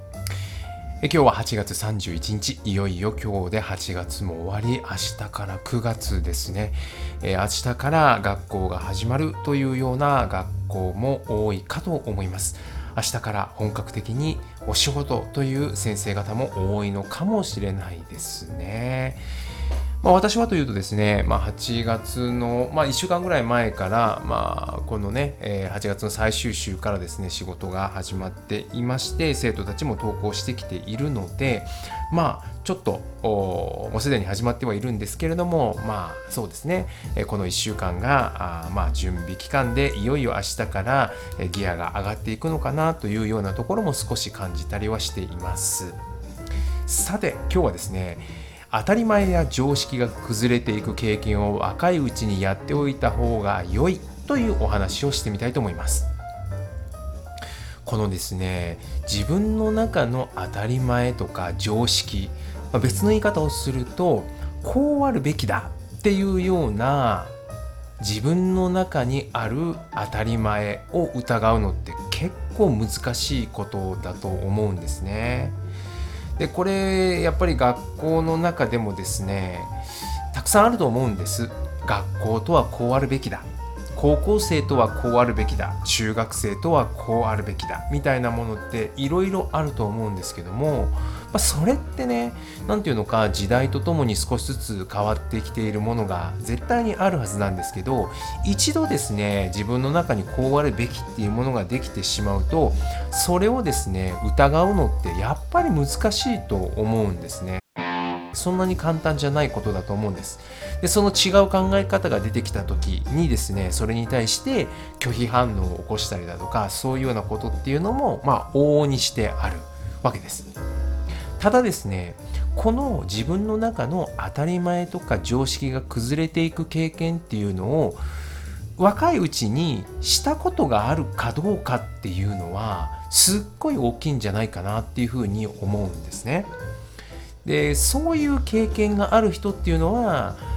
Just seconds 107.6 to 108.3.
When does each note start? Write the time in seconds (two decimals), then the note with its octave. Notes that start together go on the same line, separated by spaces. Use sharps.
107.78 F2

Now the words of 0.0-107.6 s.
今日は8月31日。いよいよ今日で8月も終わり。明日から9月ですね、えー、明日から学校が始まるというような学校も多いかと思います。明日から本格的にお仕事という先生方も多いのかもしれないですね。まあ、私はというとですね、まあ、8月の、まあ、1週間ぐらい前から、まあ、このね、え、8月の最終週からですね、仕事が始まっていまして、生徒たちも登校してきているので、まあ、ちょっと、もうすでに始まってはいるんですけれども、まあ、そうですね、この1週間が、あまあ、準備期間で、いよいよ明日から ギアが上がっていくのかなというようなところも少し感じたりはしています。さて、今日はですね、当たり前や常識が崩れていく経験を若いうちにやっておいた方が良いというお話をしてみたいと思います。このですね自分の中の当たり前とか常識、まあ、別の言い方をするとこうあるべきだっていうような自分の中にある当たり前を疑うのって結構難しいことだと思うんですね。でこれやっぱり学校の中でもですねたくさんあると思うんです。学校とはこうあるべきだ。高校生とはこうあるべきだ。中学生とはこうあるべきだ。みたいなものっていろいろあると思うんですけどもまあ、それってね何て言うのか時代とともに少しずつ変わってきているものが絶対にあるはずなんですけど一度ですね自分の中にこうあるべきっていうものができてしまうとそれをですね疑うのってやっぱり難しいと思うんですね。